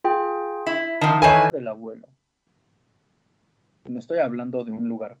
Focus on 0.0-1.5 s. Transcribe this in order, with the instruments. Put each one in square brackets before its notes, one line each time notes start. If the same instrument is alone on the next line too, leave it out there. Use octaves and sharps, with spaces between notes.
[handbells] F4 G#4 G5
[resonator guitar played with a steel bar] E4 [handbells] B6
[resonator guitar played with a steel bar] D#3 F3 [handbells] A5
[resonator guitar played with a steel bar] D#3 E3 B4 [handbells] A4 C#5 [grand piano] G#5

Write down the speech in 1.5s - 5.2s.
del abuelo? No estoy hablando de un lugar